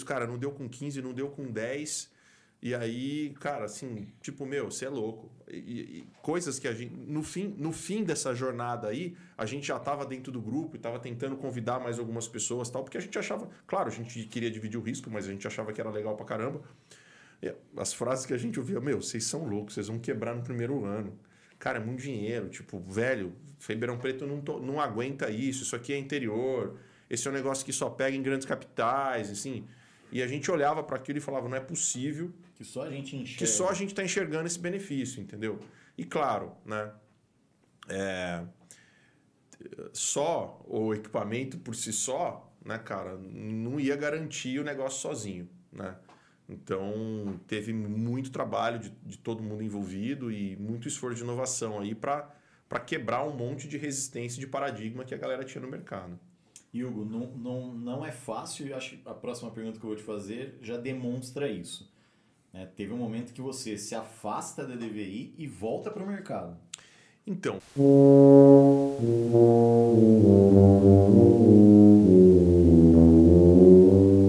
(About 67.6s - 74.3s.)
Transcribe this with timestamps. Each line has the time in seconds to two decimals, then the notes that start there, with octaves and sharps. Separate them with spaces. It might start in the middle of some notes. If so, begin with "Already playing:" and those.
67.78 C#3
68.99 A#2
69.30 A#2
69.91 A2
70.21 G2
70.51 G2
70.81 G2
71.12 A#2
71.42 G#2
72.03 F#2
72.33 F2
72.63 E2
72.94 E2
73.24 F2
73.55 F#2
73.85 G2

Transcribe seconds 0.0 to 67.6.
cara, não deu com 15, não deu com 10. E aí, cara, assim, tipo, meu, você é louco. E, e, coisas que a gente. No fim, no fim dessa jornada aí, a gente já estava dentro do grupo e estava tentando convidar mais algumas pessoas tal, porque a gente achava. Claro, a gente queria dividir o risco, mas a gente achava que era legal pra caramba. E as frases que a gente ouvia, meu, vocês são loucos, vocês vão quebrar no primeiro ano. Cara, é muito dinheiro. Tipo, velho, Ribeirão Preto não, não aguenta isso, isso aqui é interior. Esse é um negócio que só pega em grandes capitais, assim. E a gente olhava para aquilo e falava, não é possível. Que só a gente enxerga. Que só a gente está enxergando esse benefício, entendeu? E claro, né? É, só o equipamento por si só, né, cara, não ia garantir o negócio sozinho, né? Então teve muito trabalho de, de todo mundo envolvido e muito esforço de inovação aí para quebrar um monte de resistência de paradigma que a galera tinha no mercado. Hugo, não, não, não é fácil e acho que a próxima pergunta que eu vou te fazer já demonstra isso. Né? Teve um momento que você se afasta da DVI e volta para o mercado. Então,